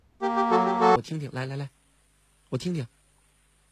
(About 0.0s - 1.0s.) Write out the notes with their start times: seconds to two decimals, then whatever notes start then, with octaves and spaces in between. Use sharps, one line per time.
0.22 A#3 G4
0.36 G4
0.51 F#3 F#4 A4
0.66 G4
0.81 F#3 F#4 A4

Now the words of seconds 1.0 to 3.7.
我听听，来来来，我听听。